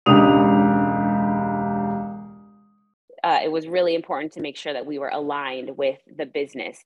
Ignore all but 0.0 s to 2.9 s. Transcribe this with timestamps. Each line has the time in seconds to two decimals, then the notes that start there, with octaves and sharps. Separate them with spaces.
0.06 E1 C#2 D4 G4 D#6 F7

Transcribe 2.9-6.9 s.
uh, it was really important to make sure that we were aligned with the business.